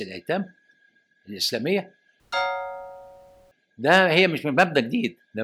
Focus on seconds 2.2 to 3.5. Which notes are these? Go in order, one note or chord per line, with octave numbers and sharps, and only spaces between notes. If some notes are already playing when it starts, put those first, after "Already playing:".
C#5 F5 F#5 A#5 D#6 F6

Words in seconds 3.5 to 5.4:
ده هي مش مبنى جديد ده